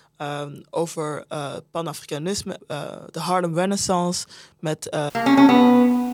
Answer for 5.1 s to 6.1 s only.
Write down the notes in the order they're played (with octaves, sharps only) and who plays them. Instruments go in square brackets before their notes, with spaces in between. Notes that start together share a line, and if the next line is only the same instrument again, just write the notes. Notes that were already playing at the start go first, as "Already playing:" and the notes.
[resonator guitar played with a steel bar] A#3
C#4
C#4
B3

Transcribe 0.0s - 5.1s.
um, over Pan-Afrikanisme, de Harlem Renaissance, met